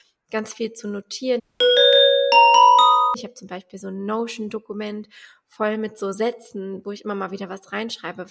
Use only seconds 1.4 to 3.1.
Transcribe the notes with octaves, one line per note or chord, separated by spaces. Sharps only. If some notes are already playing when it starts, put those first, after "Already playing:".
B4
C#5
C#5
A#5
B5
D#6